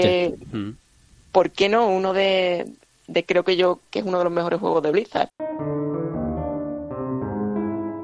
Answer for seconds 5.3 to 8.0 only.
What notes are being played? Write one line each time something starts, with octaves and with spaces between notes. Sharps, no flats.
D#4
D3
E3
D#2
D4
C3
G#2
E4